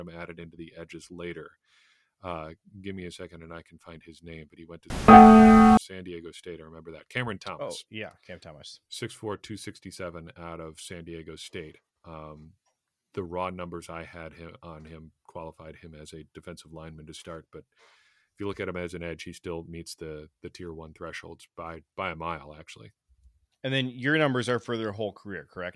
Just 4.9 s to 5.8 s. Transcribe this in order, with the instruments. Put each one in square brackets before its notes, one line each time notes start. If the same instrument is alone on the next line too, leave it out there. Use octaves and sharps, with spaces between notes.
[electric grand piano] A3 [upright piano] F#5 G5 D#6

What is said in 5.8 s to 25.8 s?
San Diego State. I remember that. Cameron Thomas. Oh, Thomas, yeah, Cam Thomas. 6'4", 267 out of San Diego State. Um, the raw numbers I had him, on him qualified him as a defensive lineman to start, but if you look at him as an edge, he still meets the the tier one thresholds by by a mile, actually. And then your numbers are for their whole career, correct?